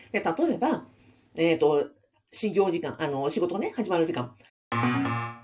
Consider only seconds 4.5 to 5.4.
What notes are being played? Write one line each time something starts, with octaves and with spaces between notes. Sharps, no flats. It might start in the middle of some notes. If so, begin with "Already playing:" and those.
A#2
B2
F#2
A#2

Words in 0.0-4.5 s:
で例えば、えっ、ー、と、始業時間、あの、仕事ね、始まる時間。